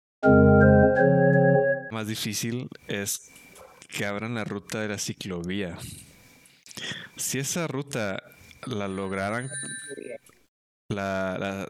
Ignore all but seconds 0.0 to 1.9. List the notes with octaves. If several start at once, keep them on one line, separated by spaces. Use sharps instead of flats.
F2 C#3 G#3 C4 A#4
C5
C#3 F3 C4 C#5
C#5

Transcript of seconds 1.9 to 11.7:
más difícil, es que abran la ruta de la ciclovía. Si esa ruta la lograran, la,